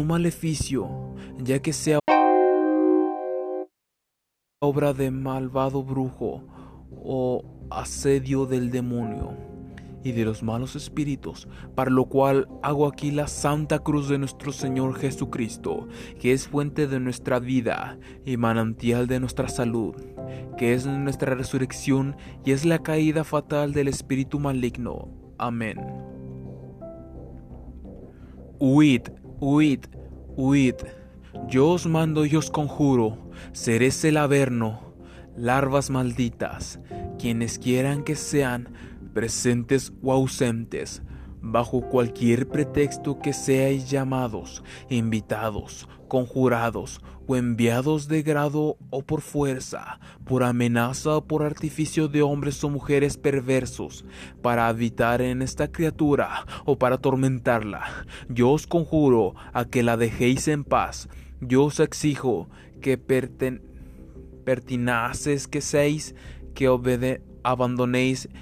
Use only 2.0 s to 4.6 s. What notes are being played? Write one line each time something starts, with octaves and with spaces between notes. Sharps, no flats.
D#4 F#4 C5 G5